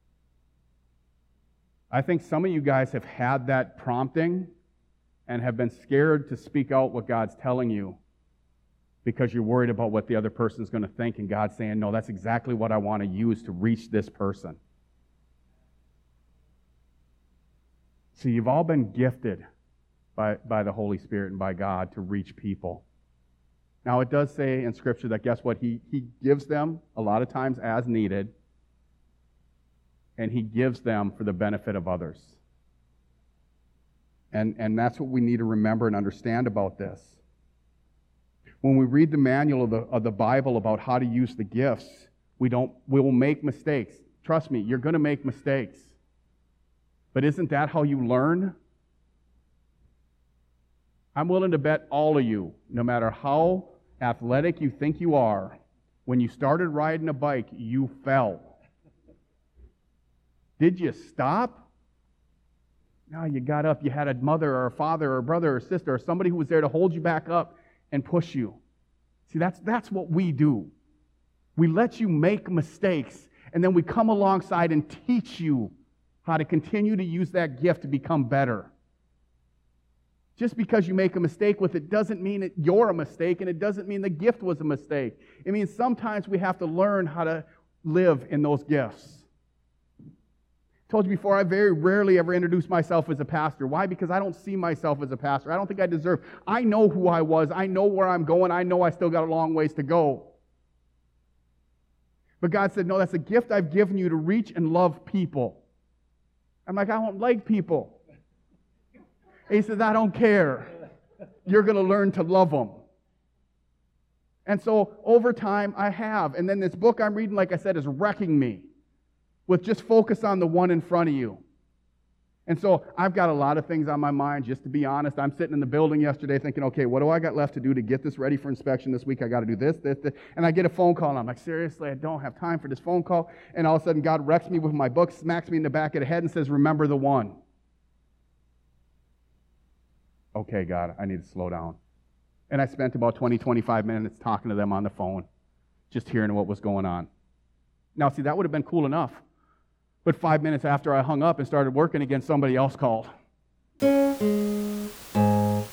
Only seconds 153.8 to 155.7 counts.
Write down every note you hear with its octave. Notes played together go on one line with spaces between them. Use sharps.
C#4
G#3
G#2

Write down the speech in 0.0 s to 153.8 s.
I think some of you guys have had that prompting and have been scared to speak out what God's telling you because you're worried about what the other person's going to think. And God's saying, No, that's exactly what I want to use to reach this person. So you've all been gifted by, by the Holy Spirit and by God to reach people. Now, it does say in Scripture that guess what? He, he gives them a lot of times as needed, and He gives them for the benefit of others. And, and that's what we need to remember and understand about this. When we read the manual of the, of the Bible about how to use the gifts, we, don't, we will make mistakes. Trust me, you're going to make mistakes. But isn't that how you learn? I'm willing to bet all of you, no matter how athletic you think you are, when you started riding a bike, you fell. Did you stop? No, you got up. You had a mother or a father or a brother or sister or somebody who was there to hold you back up and push you. See, that's, that's what we do. We let you make mistakes, and then we come alongside and teach you how to continue to use that gift to become better. Just because you make a mistake with it doesn't mean that you're a mistake, and it doesn't mean the gift was a mistake. It means sometimes we have to learn how to live in those gifts. Told you before, I very rarely ever introduce myself as a pastor. Why? Because I don't see myself as a pastor. I don't think I deserve. I know who I was. I know where I'm going. I know I still got a long ways to go. But God said, No, that's a gift I've given you to reach and love people. I'm like, I don't like people. He says, I don't care. You're going to learn to love them. And so over time, I have. And then this book I'm reading, like I said, is wrecking me with just focus on the one in front of you. And so I've got a lot of things on my mind, just to be honest. I'm sitting in the building yesterday thinking, okay, what do I got left to do to get this ready for inspection this week? I got to do this, this, this. And I get a phone call, and I'm like, seriously, I don't have time for this phone call. And all of a sudden, God wrecks me with my book, smacks me in the back of the head, and says, remember the one okay, God, I need to slow down. And I spent about 20, 25 minutes talking to them on the phone, just hearing what was going on. Now, see, that would have been cool enough. But five minutes after I hung up and started working again, somebody else called.